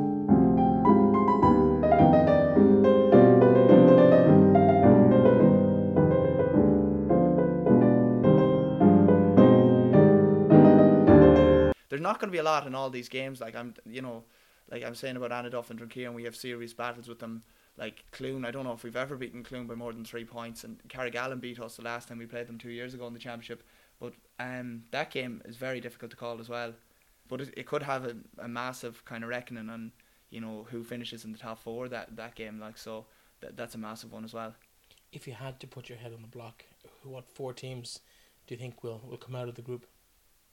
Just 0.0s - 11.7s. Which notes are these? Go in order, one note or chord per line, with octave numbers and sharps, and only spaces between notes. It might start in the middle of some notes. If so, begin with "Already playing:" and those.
Already playing: D3 G#3 D4 G5
D2 C3 F3 C4
G5
G#2 G3 C4 F4 B5
C6
B5
D#2 D#3 G3 B3 B5
D#5
F5
F2 D#3 B3 D#4 G5
D#5
D5
G#2 G3 C4
C5
B2 G3 C4 F4 D5
B4
C5
C3 F3 B3 D4 C5
C5
D5
D#5
G2 D#3 G3 C4
F5
F5
C2 B2 G#3 D4 D5
C5
B4
G2 D#3 B3 D#4 C5
F2 C3 D#3 B4
C5
C5
B4
D#2 D3 G#3 D4
D3 F3 B3 F4 C5
B4
B2 G#3 B3 D4 F4 B4
D5
C2 C3 D#3 C5
C5
G2 F3 G#3 D4 F4
B4
B2 G#3 C4 D#4 C5
G#2 D#3 G3 D5
G#2 D#3 G3 B3 D4 D#5
D#5
D#5
D#2 D3 G3 D4 D5
C5
C5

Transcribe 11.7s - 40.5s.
there's not going to be a lot in all these games. Like I'm you know, like I'm saying about Annaduff and and we have serious battles with them. Like Cloone, I don't know if we've ever beaten Cloone by more than three points, and Carrigallen beat us the last time we played them two years ago in the championship. But um, that game is very difficult to call as well. But it, it could have a, a massive kind of reckoning on you know who finishes in the top four that that game. Like so, that, that's a massive one as well. If you had to put your head on the block, what four teams do you think will, will come out of the group?